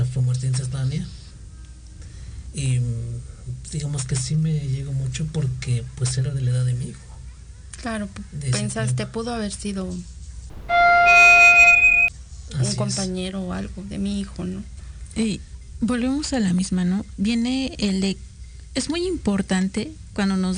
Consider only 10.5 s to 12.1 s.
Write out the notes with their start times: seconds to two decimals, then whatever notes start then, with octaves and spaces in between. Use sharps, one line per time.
10.71 F5
11.06 D#7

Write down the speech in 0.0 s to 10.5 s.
fue muerte instantánea. Y mm, digamos que sí me llegó mucho porque pues era de la edad de mi hijo. Claro, De pensaste, pudo haber sido un